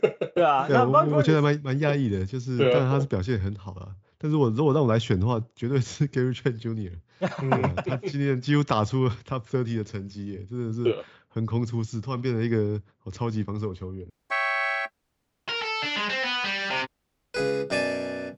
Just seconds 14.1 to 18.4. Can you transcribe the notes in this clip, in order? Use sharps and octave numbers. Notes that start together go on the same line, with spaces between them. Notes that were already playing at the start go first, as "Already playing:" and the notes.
C#5 E5 G5 C#6
A#4
A4
D4
G#3
C4
B3
G3
C3
C#2 G#4 B4
F#2 B2 D5 G#5 A5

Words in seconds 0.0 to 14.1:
对啊， 我我觉得蛮蛮讶异的，就是当然他是表现很好啊，但是我如果让我来选的话，绝对是 Gary Trent Jr.，他今年几乎打出 Top 30的成绩耶，真的是横空出世，突然变成一个 超级防守球员。